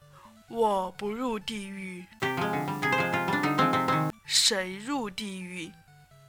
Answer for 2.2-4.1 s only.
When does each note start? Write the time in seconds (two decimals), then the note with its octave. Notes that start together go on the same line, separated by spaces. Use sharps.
2.22 C3 G4
2.37 F3 G#3
2.53 D3
2.68 G3
2.82 C3 G#4
2.92 C5
2.98 F3 G#3
3.13 C3 F4
3.28 G3 D4
3.43 D3 D#4
3.58 F3 G#3 C4
3.73 C3 C4
3.88 D#3 G#3 C4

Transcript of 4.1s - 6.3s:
谁入地狱？